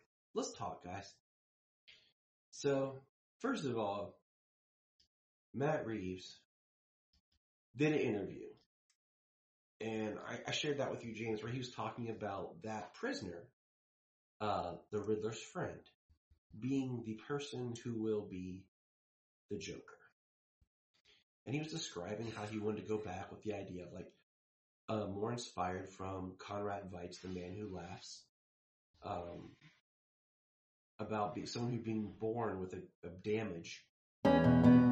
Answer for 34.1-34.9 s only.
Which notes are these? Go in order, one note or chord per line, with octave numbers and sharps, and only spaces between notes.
E2 C#4
B2
B2 B3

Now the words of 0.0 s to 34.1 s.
let's talk, guys. So first of all, Matt Reeves did an interview, and I, I shared that with you, James, where he was talking about that prisoner, uh, the Riddler's friend, being the person who will be the Joker. And he was describing how he wanted to go back with the idea of like uh, more inspired from Conrad Veidt's The Man Who Laughs, um, about be, someone who being born with a, a damage